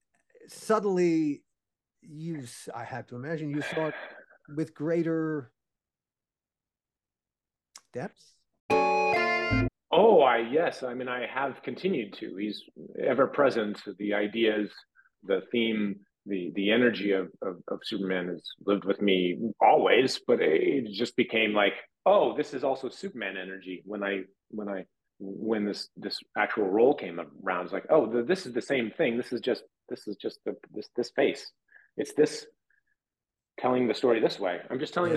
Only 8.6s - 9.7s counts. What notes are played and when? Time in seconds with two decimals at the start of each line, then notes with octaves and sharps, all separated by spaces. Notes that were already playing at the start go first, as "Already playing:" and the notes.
8.70 F#3 C#4 A4 D5 G#5
9.13 D#2 F4 E5 F5
9.51 G1 A2 C4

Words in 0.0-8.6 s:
suddenly you I have to imagine you saw it with greater depths?